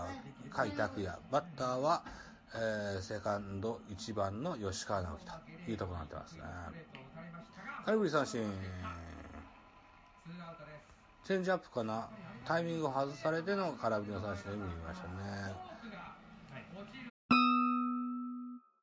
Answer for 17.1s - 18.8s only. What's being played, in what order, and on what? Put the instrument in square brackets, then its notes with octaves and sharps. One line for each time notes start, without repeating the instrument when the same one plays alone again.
[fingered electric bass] B3 [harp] D#6 E6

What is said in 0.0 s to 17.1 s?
甲斐拓也、バッターは、えーセカンド1番の吉川直樹というところになってますね。空振り三振。チェンジアップかなタイミングを外されての空振りの三振で見ましたね。